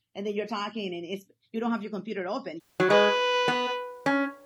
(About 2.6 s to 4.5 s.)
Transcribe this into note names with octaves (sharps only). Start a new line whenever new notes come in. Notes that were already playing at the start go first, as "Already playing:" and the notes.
F#3
G#3 B4
B3
C#4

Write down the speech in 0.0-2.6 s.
And then you're talking and it's, you don't have your computer open.